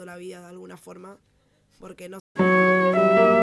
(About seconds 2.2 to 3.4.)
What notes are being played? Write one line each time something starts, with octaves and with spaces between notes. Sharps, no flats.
F#3 C#5
G3 E5
A#3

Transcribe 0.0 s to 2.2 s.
la vida de alguna forma porque no